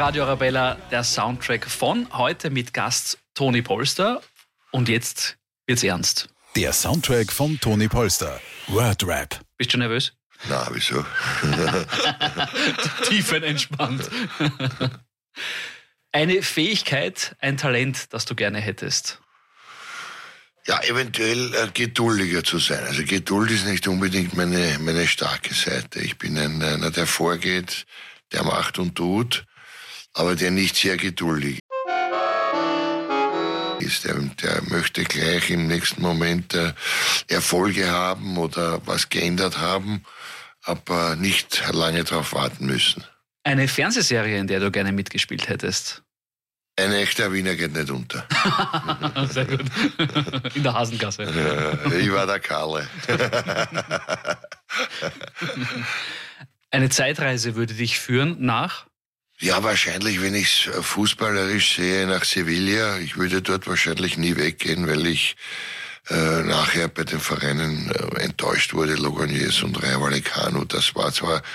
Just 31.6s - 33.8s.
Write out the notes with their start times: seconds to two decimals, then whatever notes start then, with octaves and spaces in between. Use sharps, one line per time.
31.72 C5
31.87 F4 F#5
32.12 C#5 D#5 E5
32.53 E3 D4
33.10 C#4 G#4
33.32 E3 F#3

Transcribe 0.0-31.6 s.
Radio Arabella, der Soundtrack von heute mit Gast Toni Polster. Und jetzt wird's ernst. Der Soundtrack von Toni Polster. Wordrap. Bist du nervös? Na, wieso? Tiefenentspannt. Eine Fähigkeit, ein Talent, das du gerne hättest. Ja, eventuell äh, geduldiger zu sein. Also Geduld ist nicht unbedingt meine, meine starke Seite. Ich bin ein, einer, der vorgeht, der macht und tut, aber der nicht sehr geduldig